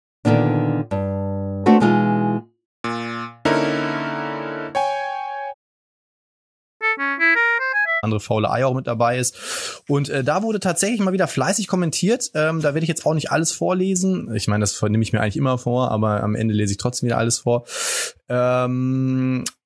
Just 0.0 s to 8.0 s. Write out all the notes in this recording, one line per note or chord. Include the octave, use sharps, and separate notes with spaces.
A#2 D3 D#3 B3 D4
G2
A3 C4 D4 F#4 A4 B4
B2 E3 G#3 D#4 F4
A#2
D3 A#3 C#4 D#4 E4 A#4
C#5 G5 G#5
A4
C#4
E4
A#4
C5
G#5
E5